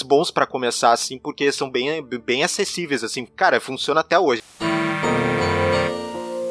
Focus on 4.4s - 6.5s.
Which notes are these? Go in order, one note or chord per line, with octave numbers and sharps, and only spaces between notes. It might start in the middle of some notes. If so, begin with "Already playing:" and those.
A2 D#3 E3 G3 A3
B1 F2 A#3 D#5
F#2 B4 C5
D4 A#4
F3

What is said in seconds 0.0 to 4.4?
bons pra começar assim, porque são bem, bem acessíveis assim. Cara, funciona até hoje.